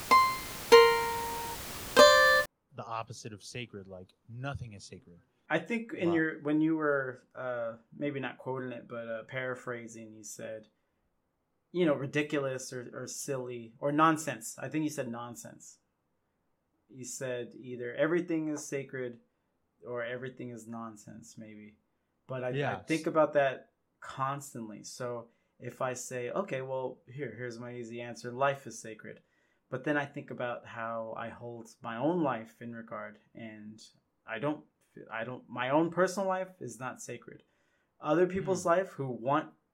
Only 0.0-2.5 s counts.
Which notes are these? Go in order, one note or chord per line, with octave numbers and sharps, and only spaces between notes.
C6
A#4 C6
C5 D5